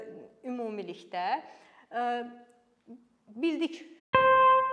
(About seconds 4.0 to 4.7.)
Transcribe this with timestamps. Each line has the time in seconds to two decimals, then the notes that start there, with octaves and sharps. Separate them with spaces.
4.15 C5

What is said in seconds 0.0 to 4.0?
ümumilikdə bildik